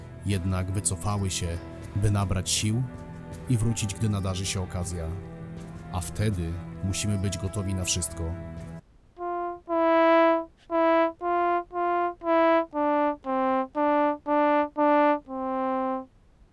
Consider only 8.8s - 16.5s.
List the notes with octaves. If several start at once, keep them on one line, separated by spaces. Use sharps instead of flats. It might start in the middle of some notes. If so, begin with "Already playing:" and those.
F4
E4
E4
F4
F4
E4
D4
C4
D4
D4
D4
C4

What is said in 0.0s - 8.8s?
jednak wycofały się, by nabrać sił i wrócić, gdy nadarzy się okazja. A wtedy musimy być gotowi na wszystko.